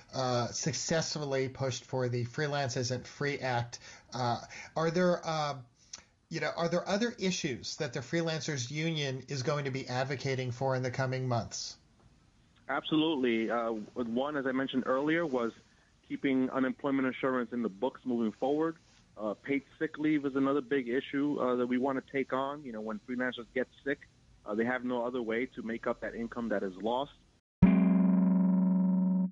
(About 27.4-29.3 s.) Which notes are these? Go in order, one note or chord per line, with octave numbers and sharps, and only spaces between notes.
F#3 G#3 C4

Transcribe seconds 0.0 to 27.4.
uh, successfully pushed for the Freelance Isn't Free Act. Uh, are there, um, you know, are there other issues that the Freelancers Union is going to be advocating for in the coming months? Absolutely. Uh, one, as I mentioned earlier, was keeping unemployment insurance in the books moving forward. Uh, paid sick leave is another big issue uh, that we want to take on. You know, when freelancers get sick, uh, they have no other way to make up that income that is lost.